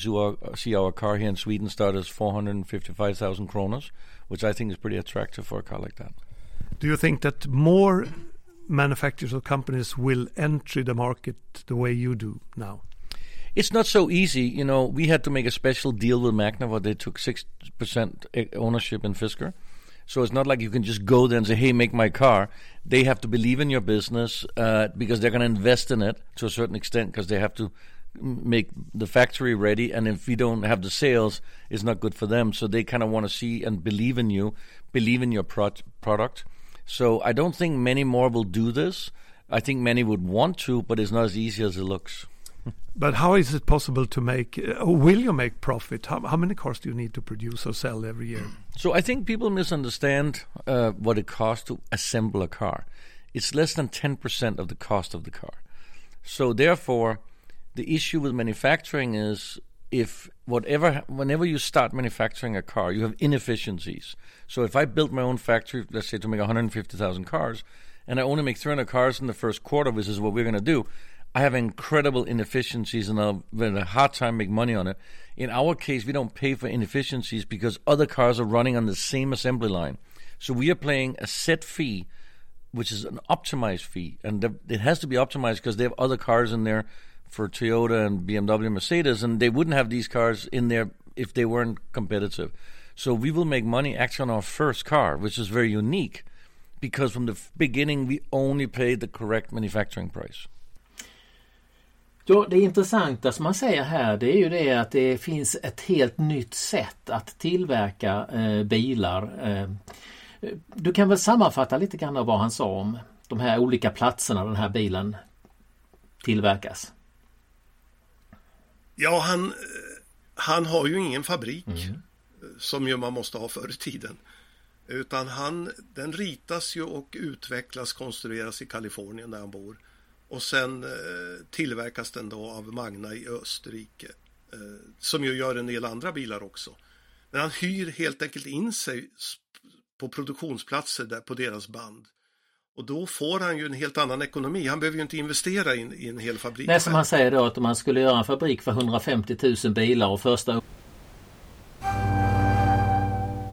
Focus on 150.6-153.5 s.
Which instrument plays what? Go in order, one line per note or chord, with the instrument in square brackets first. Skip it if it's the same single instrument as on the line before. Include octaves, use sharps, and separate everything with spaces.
[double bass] A#1 G2 [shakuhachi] G5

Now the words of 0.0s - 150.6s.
see our, uh, see our car here in Sweden start as 455,000 kronas, which I think is pretty attractive for a car like that. Do you think that more manufacturers or companies will enter the market the way you do now? It's not so easy. You know, we had to make a special deal with Magna where they took 6% ownership in Fisker. So it's not like you can just go there and say, hey, make my car. They have to believe in your business uh, because they're going to invest in it to a certain extent because they have to make the factory ready. And if we don't have the sales, it's not good for them. So they kind of want to see and believe in you, believe in your pro- product. So I don't think many more will do this. I think many would want to, but it's not as easy as it looks. But how is it possible to make? Uh, will you make profit? How, how, many cars do you need to produce or sell every year? So I think people misunderstand uh, what it costs to assemble a car. It's less than ten percent of the cost of the car. So therefore, the issue with manufacturing is if whatever whenever you start manufacturing a car, you have inefficiencies. So if I built my own factory, let's say to make 150,000 cars, and I only make 300 cars in the first quarter, which is what we're going to do, I have incredible inefficiencies and I've had a hard time make money on it. In our case, we don't pay for inefficiencies because other cars are running on the same assembly line. So we are paying a set fee, which is an optimized fee. And it has to be optimized because they have other cars in there for Toyota and BMW Mercedes, and they wouldn't have these cars in there if they weren't competitive. So we will make money actually on our first car, which is very unique because from the beginning we only paid the correct manufacturing price. Ja, det intressanta som man säger här det är ju det att det finns ett helt nytt sätt att tillverka eh, bilar. Eh, du kan väl sammanfatta lite grann av vad han sa om de här olika platserna den här bilen tillverkas? Ja, han, han har ju ingen fabrik mm. som ju man måste ha förr i tiden. Utan han, den ritas ju och utvecklas, konstrueras i Kalifornien där han bor. Och sen eh, tillverkas den då av Magna i Österrike. Eh, som ju gör en del andra bilar också. Men han hyr helt enkelt in sig på produktionsplatser där på deras band. Och då får han ju en helt annan ekonomi. Han behöver ju inte investera in, i en hel fabrik. Är som han säger då att om man skulle göra en fabrik för 150 000 bilar och första